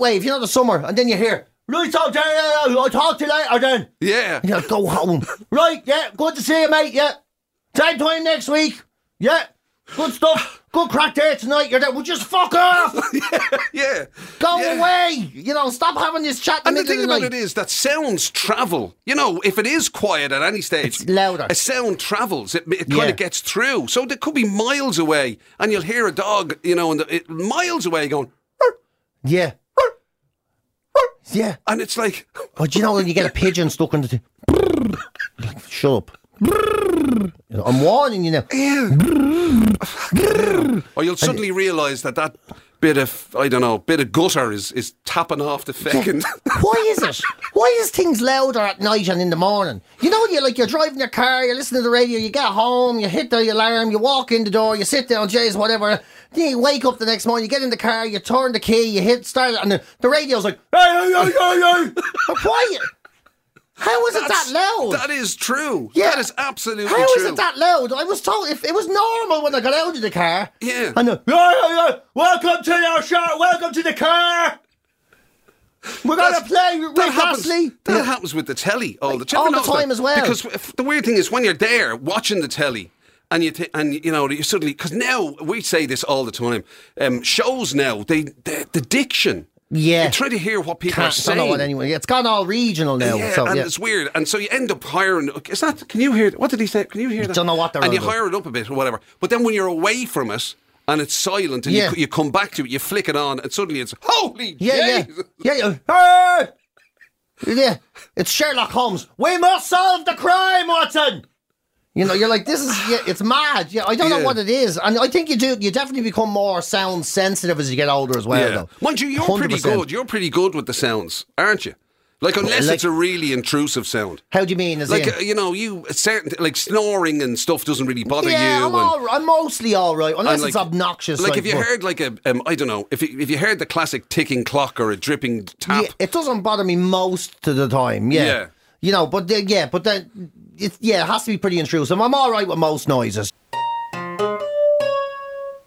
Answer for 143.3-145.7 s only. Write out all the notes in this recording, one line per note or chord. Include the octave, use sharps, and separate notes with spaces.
A#5
F3
G#3
D5
C#5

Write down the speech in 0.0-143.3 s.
wave, you know, the summer, and then you hear, right, so then, I'll talk to you later then. yeah. Yeah, go home. right, yeah, good to see you, mate, yeah. Same time next week. Yeah, good stuff. Good crack there tonight. You're there. Well, just fuck off. Yeah. Go Yeah. away. You know, stop having this chat And the the thing the about night. it is that sounds travel. You know, if it is quiet at any stage, It's louder. A sound travels. It, it kind Yeah. of gets through. So they could be miles away, and you'll hear a dog, you know, and the, it, miles away going, Yeah. Yeah. and it's like, But you know when you get a pigeon stuck in the thing? Like, shut up. I'm warning you now. or you'll suddenly realise that that bit of, I don't know, bit of gutter is is tapping off the feckin'. Why is it? Why is things louder at night and in the morning? You know, you like you're driving your car, you're listening to the radio, you get home, you hit the alarm, you walk in the door, you sit down, Jays, whatever. Then you wake up the next morning, you get in the car, you turn the key, you hit start, and the, the radio's like, hey, hey, hey, hey, hey. Quiet. How is it that loud? That is true. Yeah. That is absolutely How true. How is it that loud? I was told if it was normal when I got out of the car. Yeah. And the, yeah. Welcome to your show. Welcome to the car. We're gonna play Rick that happens, Astley. That Yeah. happens with the telly all the time. All the time that? as well. Because the weird thing is when you're there watching the telly. And you th- and you know you suddenly because now we say this all the time. Um, shows now they the, the diction. Yeah. you try to hear what people are Can't, saying. don't know what anyway. It's gone all regional now. Yeah, so and yeah. it's weird, and so you end up hiring. Is that? Can you hear? What did he say? Can you hear that? don't know what they're And you hire it up a bit or whatever. But then when you're away from it and it's silent, and Yeah. you, you come back to it, you flick it on, and suddenly it's holy. Yeah, Jesus. yeah, yeah, yeah. Hey! Yeah, it's Sherlock Holmes. We must solve the crime, Watson. You know, you're like, this is, yeah, it's mad. Yeah, I don't know what it is, and I think you do. You definitely become more sound sensitive as you get older as well. Yeah. Though. Mind you, you're pretty 100%. good. You're pretty good with the sounds, aren't you? Like unless Like- it's a really intrusive sound. How do you mean? As Like in? uh, you know, you certain like snoring and stuff doesn't really bother yeah, you. I'm, and, all, I'm mostly all right, unless and, it's obnoxious. Like, if you but- heard like a, um, I don't know, if you, if you heard the classic ticking clock or a dripping tap. Yeah, it doesn't bother me most of the time. Yeah. You know, but the, yeah, but then it, yeah, it has to be pretty intrusive. I'm all right with most noises.